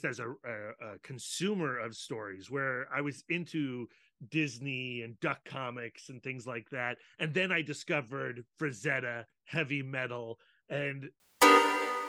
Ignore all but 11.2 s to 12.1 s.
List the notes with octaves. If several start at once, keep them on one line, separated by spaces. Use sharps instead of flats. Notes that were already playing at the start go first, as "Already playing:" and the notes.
B3 D4 G4 A#4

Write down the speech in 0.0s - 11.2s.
as a, a, a consumer of stories where I was into Disney and Duck comics and things like that, and then I discovered Frazetta, heavy metal, and